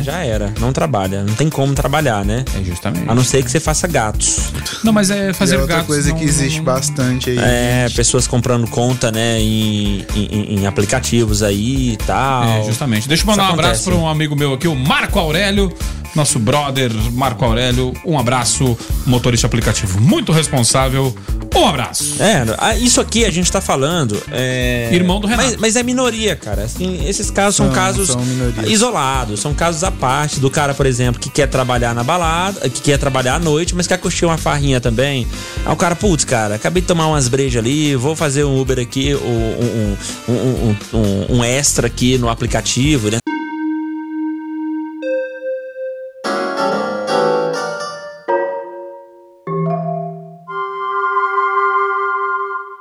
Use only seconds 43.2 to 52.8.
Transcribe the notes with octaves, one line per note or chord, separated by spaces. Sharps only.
D#4
C5
G#3 A#3 C#4 E4 F#4 G#4
G3 C#4 A4
G#2 A#3
E3 A3 C#4 F#4 G4 C#5
A#4 D5 F#5
D5
F4 A#4 C#5 A#5
E3 G4
E5 F5
G4 C6 F6